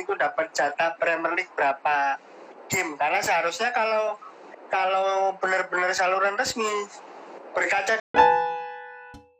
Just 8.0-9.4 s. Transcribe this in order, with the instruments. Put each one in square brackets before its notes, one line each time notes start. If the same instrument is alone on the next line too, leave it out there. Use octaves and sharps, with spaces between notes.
[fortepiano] B4 G#5 A5